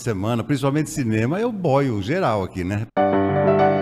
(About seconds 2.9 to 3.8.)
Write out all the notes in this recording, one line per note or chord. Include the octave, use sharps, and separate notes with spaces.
G2 D5 F#5
G2
D3
D5
G3 E5
D5 F#5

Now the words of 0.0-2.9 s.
semana, principalmente cinema, eu boio geral aqui, né?